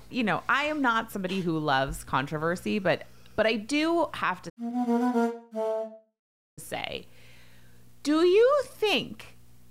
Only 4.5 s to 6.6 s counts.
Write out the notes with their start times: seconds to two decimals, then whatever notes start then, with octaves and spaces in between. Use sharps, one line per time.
4.58 A#3
4.72 B3
4.86 A#3
5.00 B3
5.13 A#3
5.53 A3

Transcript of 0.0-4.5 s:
You know, I am not somebody who loves controversy, but but I do have to